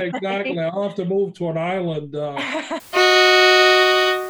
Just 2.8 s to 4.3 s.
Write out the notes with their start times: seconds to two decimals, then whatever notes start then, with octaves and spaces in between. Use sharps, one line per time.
2.95 F#4 D#5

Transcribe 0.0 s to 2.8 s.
Yeah, exactly. I'll have to move to an island. Uh,